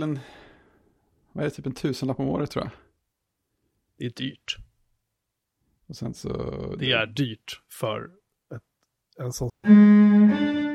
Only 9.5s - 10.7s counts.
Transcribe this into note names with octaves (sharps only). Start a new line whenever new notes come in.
G#3
D4